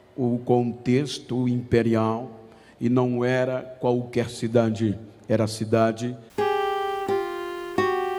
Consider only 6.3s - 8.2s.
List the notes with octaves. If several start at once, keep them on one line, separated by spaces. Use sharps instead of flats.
G4 G#4
F4 G4
F#4 G4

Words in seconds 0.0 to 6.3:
o contexto imperial e não era qualquer cidade, era a cidade